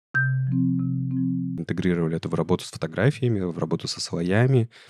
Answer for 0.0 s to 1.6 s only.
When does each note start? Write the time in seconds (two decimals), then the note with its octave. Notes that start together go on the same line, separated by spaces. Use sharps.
0.14 C3 G6
0.47 F3 C4
0.79 C3
1.11 C4
1.17 F3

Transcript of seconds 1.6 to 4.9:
интегрировали это в работу с фотографиями, в работу со слоями,